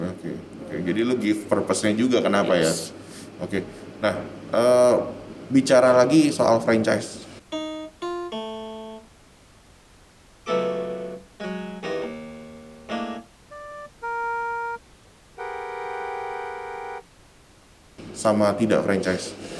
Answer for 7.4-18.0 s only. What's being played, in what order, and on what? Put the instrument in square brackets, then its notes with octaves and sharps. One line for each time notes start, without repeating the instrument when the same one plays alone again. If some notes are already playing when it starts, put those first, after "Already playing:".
[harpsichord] D#4
F4
A3
C#2 F#3 A3 B3 A4 D6
F#3 G#3
E2 G2 D#3 D#4 A#4
D#2
A2 G#3 A#3 D4
[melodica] D5
A#4
[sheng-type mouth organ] G4 G#4 A#4 B4 F#5 G5